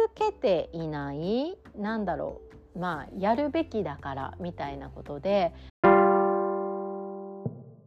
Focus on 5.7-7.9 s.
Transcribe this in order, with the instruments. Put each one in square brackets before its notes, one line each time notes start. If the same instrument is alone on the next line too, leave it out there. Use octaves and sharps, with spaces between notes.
[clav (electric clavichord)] G3 F4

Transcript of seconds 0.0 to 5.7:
けていないなんだろうまあやるべきだからみたいなことで